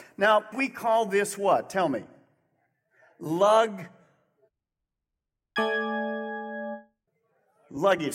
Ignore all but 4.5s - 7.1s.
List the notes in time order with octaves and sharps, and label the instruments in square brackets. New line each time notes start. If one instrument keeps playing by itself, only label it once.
[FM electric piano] A3 D5 G#5 G#6